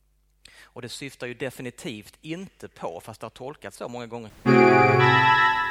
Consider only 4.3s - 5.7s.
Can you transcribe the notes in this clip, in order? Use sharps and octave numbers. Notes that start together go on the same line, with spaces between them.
A2 C3 F#4 G#4 D7
A5 B5 E6 G#6 A#6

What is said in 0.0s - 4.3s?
Och det syftar ju definitivt inte på, fast det har tolkats så många gånger i